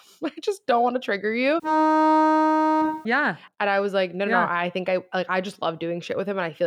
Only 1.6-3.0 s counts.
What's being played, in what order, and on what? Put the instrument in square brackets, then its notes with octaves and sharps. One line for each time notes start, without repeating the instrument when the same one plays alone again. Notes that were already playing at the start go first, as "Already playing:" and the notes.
[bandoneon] D#4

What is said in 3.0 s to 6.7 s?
Yeah. And I was like, no, no, Yeah. no, I think I like I just love doing shit with him, and I feel